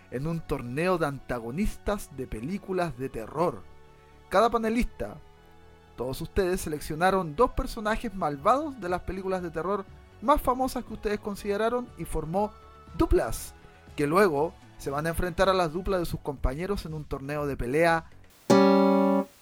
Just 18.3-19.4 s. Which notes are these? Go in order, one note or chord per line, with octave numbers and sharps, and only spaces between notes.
G3 C#4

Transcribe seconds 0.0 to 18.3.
en un torneo de antagonistas de películas de terror. Cada panelista, todos ustedes seleccionaron dos personajes malvados de las películas de terror más famosas que ustedes consideraron y formó duplas, que luego se van a enfrentar a las duplas de sus compañeros en un torneo de pelea